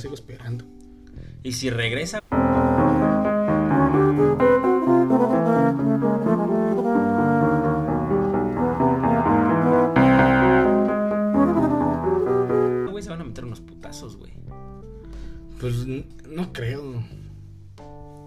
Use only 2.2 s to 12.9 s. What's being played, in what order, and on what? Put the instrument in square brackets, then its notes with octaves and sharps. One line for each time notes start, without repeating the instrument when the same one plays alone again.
[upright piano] E1 [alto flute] C4
[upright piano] E1
D#2
G#3
G#3
D#2
[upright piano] D2 [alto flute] C#4
[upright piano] D3 [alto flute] G4
[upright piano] E1 [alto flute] G#4
[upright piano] C4 [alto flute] B4
[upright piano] C4 [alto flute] F#4
[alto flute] E4
[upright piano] C3 [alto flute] F4
[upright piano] A3 [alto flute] C4
[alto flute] B3
[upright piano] E3 [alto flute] C4
[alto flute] A#3
[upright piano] C#3
[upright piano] C#3 [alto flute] A3
[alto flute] G#3 [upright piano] A#3
[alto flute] G#3
[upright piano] F3 [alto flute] A3
[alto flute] G#3
[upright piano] G3 [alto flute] A3
[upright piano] G3
[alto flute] B3
A#3
[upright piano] G2
D3
D#2
D#2
B1
G3
B1
[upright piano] E2 [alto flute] B3
[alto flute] C4
[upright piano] C3 [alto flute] B3
[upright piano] E2 [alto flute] A#3
[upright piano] G#2 [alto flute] A#3
[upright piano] E3
[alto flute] B3
[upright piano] E3
[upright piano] C2 [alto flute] C4
[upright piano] C2
F#3
G#3
G#3
G#3
[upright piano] E2 [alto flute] C#4
[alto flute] F4
E4
[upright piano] C3 [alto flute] D#4
[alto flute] D4
[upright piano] E2
[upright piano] F#3 [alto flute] G4
[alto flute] G#4
[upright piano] B2 [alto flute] G4
[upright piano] B2 [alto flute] G#4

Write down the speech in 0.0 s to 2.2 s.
sigo esperando. Y si regresa,